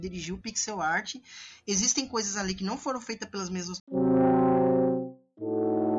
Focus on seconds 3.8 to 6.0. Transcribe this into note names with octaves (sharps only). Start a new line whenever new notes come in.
C3 F#3 C4
A2 A3 D#4 F#4 A4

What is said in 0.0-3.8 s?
dirigiu o pixel art. Existem coisas ali que não foram feitas pelas mesmas